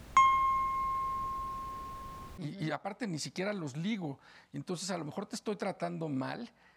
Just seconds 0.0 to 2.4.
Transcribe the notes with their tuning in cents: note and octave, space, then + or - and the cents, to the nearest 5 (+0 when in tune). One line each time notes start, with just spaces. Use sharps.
C6 +35